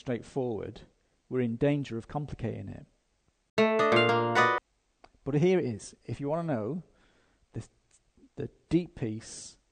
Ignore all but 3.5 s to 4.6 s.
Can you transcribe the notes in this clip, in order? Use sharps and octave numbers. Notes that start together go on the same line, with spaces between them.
A3
D4 D#5
A#2 F5
A#3
F#4 B4 D5 D#5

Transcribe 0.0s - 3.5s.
straightforward, we're in danger of complicating it.